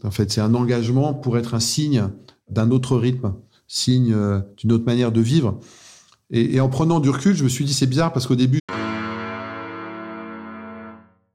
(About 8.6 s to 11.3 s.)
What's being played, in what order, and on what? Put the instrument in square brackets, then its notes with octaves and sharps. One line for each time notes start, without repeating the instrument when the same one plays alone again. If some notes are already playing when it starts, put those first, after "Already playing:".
[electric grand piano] F#2 A2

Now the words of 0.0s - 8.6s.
En fait, c'est un engagement pour être un signe d'un autre rythme, signe d'une autre manière de vivre. Et, et en prenant du recul, je me suis dit c'est bizarre parce qu'au début